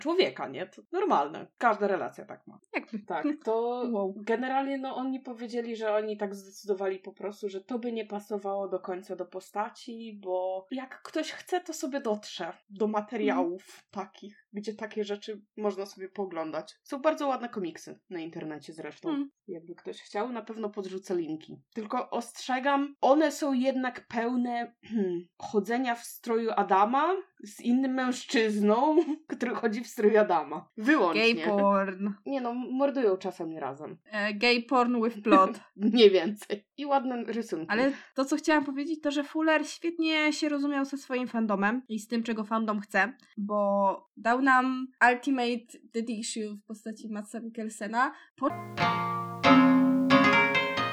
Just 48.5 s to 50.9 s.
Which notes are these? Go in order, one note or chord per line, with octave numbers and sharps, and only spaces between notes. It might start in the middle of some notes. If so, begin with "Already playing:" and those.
Already playing: A#2 G#3 F4
A#2 F3 A#3
C#3 F3 G#3 C4
C#3 G#3 C#4
G#4
A#4
C5
A#2 D#5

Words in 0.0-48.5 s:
człowieka, nie? To normalne. Każda relacja tak ma. Jakby. Tak, to Wow. generalnie no oni powiedzieli, że oni tak zdecydowali po prostu, że to by nie pasowało do końca do postaci, bo jak ktoś chce, to sobie dotrze do materiałów takich, gdzie takie rzeczy można sobie pooglądać. Są bardzo ładne komiksy na internecie zresztą. Mm. Jakby ktoś chciał, na pewno podrzucę linki. Tylko ostrzegam, one są jednak pełne hmm, chodzenia w stroju Adama z innym mężczyzną, który chodzi w stroju Adama. Wyłącznie. Gay porn. Nie no, mordują czasem razem. E, gay porn with plot. Nie więcej. I ładne rysunki. Ale to, co chciałam powiedzieć, to, że Fuller świetnie się rozumiał ze swoim fandomem i z tym, czego fandom chce, bo dał nam Ultimate Issue w postaci Matsa Mikkelsena, po